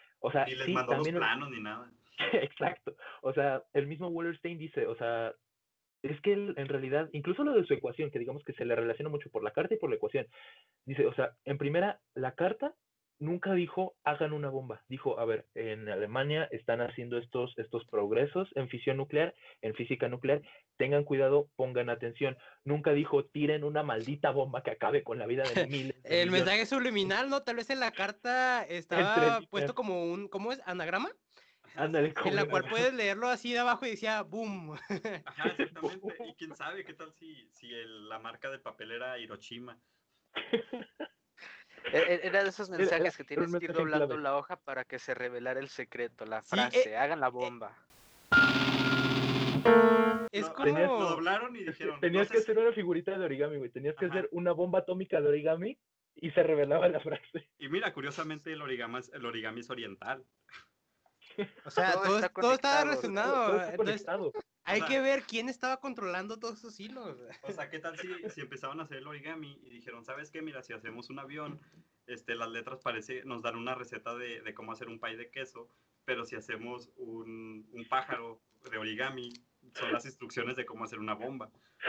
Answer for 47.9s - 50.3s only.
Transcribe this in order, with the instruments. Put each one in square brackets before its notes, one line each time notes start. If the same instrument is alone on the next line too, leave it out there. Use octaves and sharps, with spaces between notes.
[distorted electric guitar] D2 C3 [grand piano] F6
[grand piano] A3 A#3